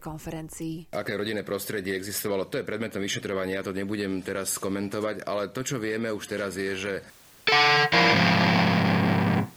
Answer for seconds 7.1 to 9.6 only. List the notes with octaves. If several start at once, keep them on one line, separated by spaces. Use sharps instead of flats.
A4 F#5
F3 E4 A#4 D5 F5
G#2 C3 F3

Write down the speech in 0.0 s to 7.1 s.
konferencii. Aké rodinné prostredie existovalo, to je predmetom vyšetrovania, ja to nebudem teraz komentovať, ale to, čo vieme už teraz je, že